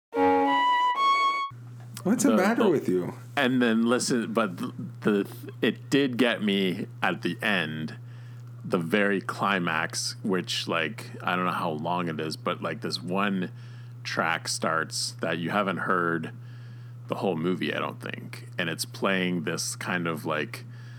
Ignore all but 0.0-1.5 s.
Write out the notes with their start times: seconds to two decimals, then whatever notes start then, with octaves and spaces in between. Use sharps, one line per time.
0.15 C#4 A#4
0.48 B5
0.97 C#6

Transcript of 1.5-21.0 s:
What's the, The- matter the- with you? and then listen, but the, the it did get me at the end, the very climax, which like I don't know how long it is, but like this one track starts that you haven't heard the whole movie, I don't think, and it's playing this kind of like